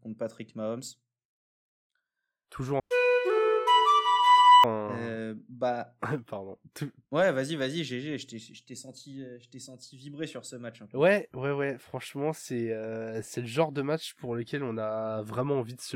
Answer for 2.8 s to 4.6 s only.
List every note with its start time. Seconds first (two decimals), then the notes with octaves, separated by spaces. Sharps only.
2.91 B4
3.25 F#4
3.30 A4
3.67 B5
3.86 D6
4.04 B5
4.23 B5